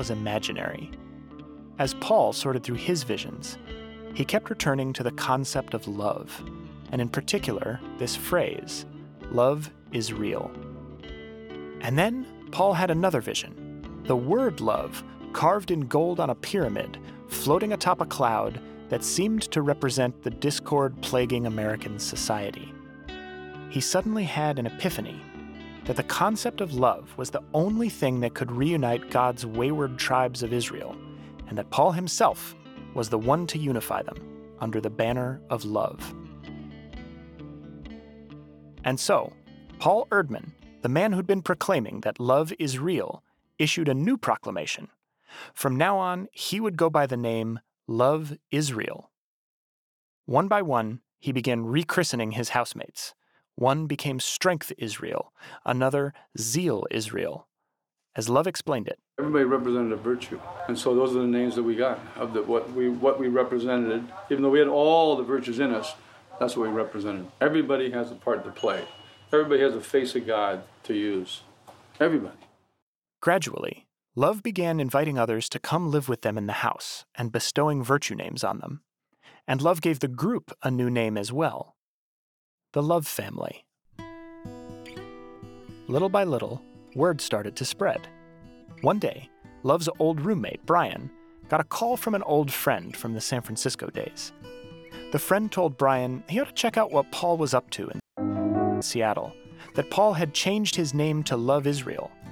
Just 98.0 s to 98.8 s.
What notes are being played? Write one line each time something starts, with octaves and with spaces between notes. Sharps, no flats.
G#2 C4
G#2 E4
G#3 F#4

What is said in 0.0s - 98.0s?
was imaginary. As Paul sorted through his visions, he kept returning to the concept of love, and in particular, this phrase love is real. And then Paul had another vision the word love carved in gold on a pyramid, floating atop a cloud that seemed to represent the discord plaguing American society. He suddenly had an epiphany that the concept of love was the only thing that could reunite God's wayward tribes of Israel, and that Paul himself was the one to unify them under the banner of love. And so, Paul Erdman, the man who'd been proclaiming that love is real, issued a new proclamation. From now on, he would go by the name Love Israel. One by one, he began rechristening his housemates. One became Strength Israel, another Zeal Israel. As Love explained it, everybody represented a virtue, and so those are the names that we got of the, what we what we represented. Even though we had all the virtues in us, that's what we represented. Everybody has a part to play. Everybody has a face of God to use. Everybody. Gradually, Love began inviting others to come live with them in the house and bestowing virtue names on them. And Love gave the group a new name as well the Love Family. Little by little, word started to spread. One day, Love's old roommate, Brian, got a call from an old friend from the San Francisco days. The friend told Brian he ought to check out what Paul was up to in